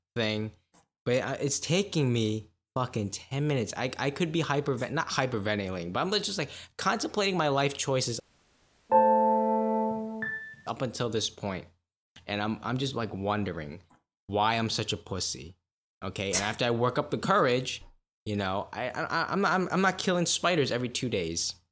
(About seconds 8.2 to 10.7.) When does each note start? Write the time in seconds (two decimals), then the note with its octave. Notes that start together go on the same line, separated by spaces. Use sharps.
8.92 A3 C5 A5
10.22 A6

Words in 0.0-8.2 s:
thing. But uh, it's taking me fucking 10 minutes. I, I could be hyper, not hyperventilating, but I'm just like contemplating my life choices